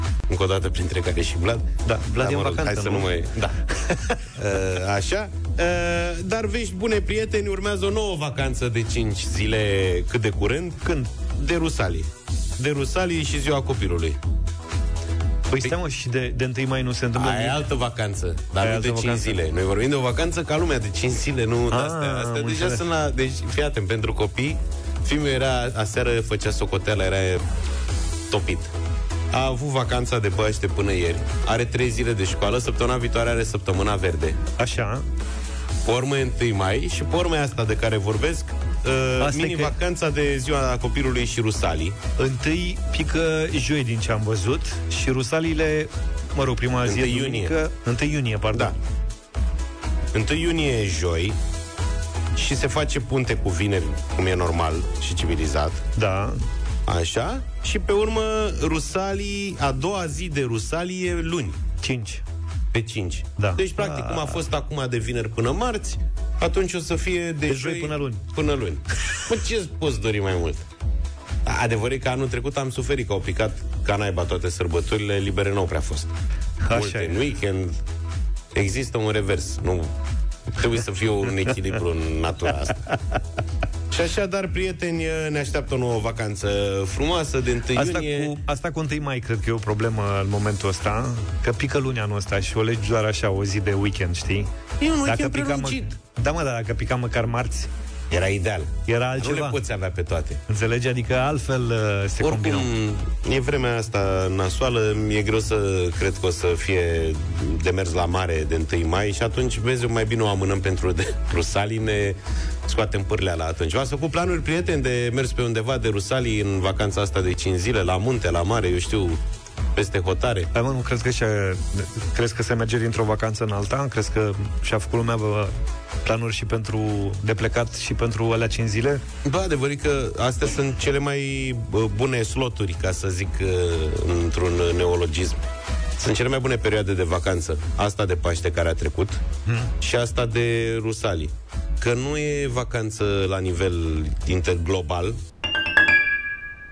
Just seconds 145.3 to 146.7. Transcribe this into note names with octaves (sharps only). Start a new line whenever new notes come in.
F7
G6
E7
G#6
D7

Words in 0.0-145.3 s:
încă o dată printre care și Vlad. Da, Vlad da, e în mă rog, vacanță, hai să nu? nu mai... Da. Uh, Așa. Uh, Dar vești bune, prieteni, urmează o nouă vacanță de 5 zile cât de curând. Când? De Rusalii. De Rusalii și ziua copilului. Păi stai mă, și de, de 1 mai nu se întâmplă Aia e nimic? altă vacanță, dar Aia e nu de altă 5 vacanță. zile. Noi vorbim de o vacanță ca lumea, de 5 zile, nu de Ah, astea. Astea am deja înțeles. sunt la... Deci, fii atent, pentru copii, filmul era, aseară făcea socoteala, era topit. A avut vacanța de Paște până ieri, are 3 zile de școală, săptămâna viitoare are săptămâna verde. Așa, Pe urmă e 1 mai și pe urmă e asta de care vorbesc, uh, Asta e mini-vacanța de ziua copilului și Rusalii. întâi pică joi din ce am văzut și rusalile, mă rog, prima zi e 1 iunie. duminică, 1 iunie, pardon. Da. 1 iunie e joi și se face punte cu vineri, cum e normal și civilizat. Da. Așa? Și pe urmă, Rusalii, a doua zi de Rusalii e luni, 5. Pe 5. Da. Deci, practic, Ah. cum a fost acum de vineri până marți, atunci o să fie de, De joi până luni. Până luni. Mă, ce poți dori mai mult? Adevărul e că anul trecut am suferit că au picat ca naiba toate sărbătorile, libere nu au prea fost. Așa Multe e. în weekend. Există un revers. Nu trebuie să fie un echilibru în natura asta. Și așadar, prieteni, ne așteaptă o nouă vacanță frumoasă de 1 Asta iunie. cu, asta cu 1 mai cred că e o problemă în momentul ăsta, că pică luni anul ăsta și o legi doar așa o zi de weekend, știi? E un Dacă weekend pica prelungit. Da, mă, dar dacă pica măcar marți, Era ideal. era Nu altceva. le poți avea pe toate. Înțelegi? Adică altfel uh, se Oricum, combină. e vremea asta nasoală, e greu să cred că o să fie de mers la mare de 1 mai și atunci, vezi, mai bine o amânăm pentru de Rusalii, ne scoatem pârlea la atunci. V-ați făcut planuri, prieteni, de mers pe undeva de Rusalii în vacanța asta de 5 zile, la munte, la mare, eu știu, peste hotare? Dar mă, nu crezi că, și crezi că se merge dintr-o vacanță în alta? Crezi că și-a făcut lumea bă, planuri și pentru de plecat și pentru alea 5 zile? Bă, adevărat că astea sunt cele mai bă, bune sloturi, ca să zic uh, într-un neologism. Sunt cele mai bune perioade de vacanță. Asta de Paște care a trecut Hmm. și asta de Rusalii. Că nu e vacanță la nivel interglobal